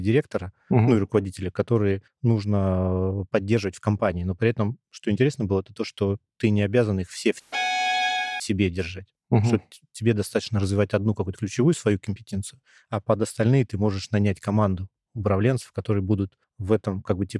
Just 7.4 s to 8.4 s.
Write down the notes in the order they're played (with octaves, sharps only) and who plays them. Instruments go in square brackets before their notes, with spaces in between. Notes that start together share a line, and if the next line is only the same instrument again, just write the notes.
[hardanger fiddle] F#5 [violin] G#5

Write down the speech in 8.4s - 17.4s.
себе держать. Угу. Что тебе достаточно развивать одну какую-то ключевую свою компетенцию, а под остальные ты можешь нанять команду управленцев, которые будут в этом как бы тебе